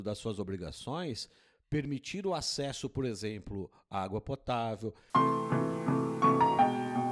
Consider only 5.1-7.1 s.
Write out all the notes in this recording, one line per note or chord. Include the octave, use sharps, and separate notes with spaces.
C3 E3 A3 C6
C3 E3 A3
C3 E3 A3
C3 E3 A3 C#6
A#5
B2 G#3 G5
B2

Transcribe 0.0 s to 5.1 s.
das suas obrigações permitir o acesso, por exemplo, à água potável,